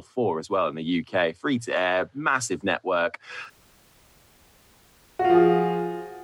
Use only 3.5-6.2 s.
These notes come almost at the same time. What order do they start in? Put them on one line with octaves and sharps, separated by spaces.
F#4 F4 F3 G#4